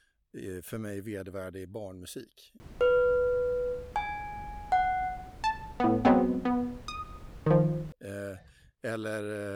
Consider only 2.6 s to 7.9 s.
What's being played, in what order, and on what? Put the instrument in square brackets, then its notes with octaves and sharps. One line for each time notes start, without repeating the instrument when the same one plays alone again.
[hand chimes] B4
G#5
F#5
[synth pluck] A5
A2 B3
F#3 G#3 B3 C4
B3
D#6
D#3 F3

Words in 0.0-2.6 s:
eh, för mig vedervärdig barnmusik.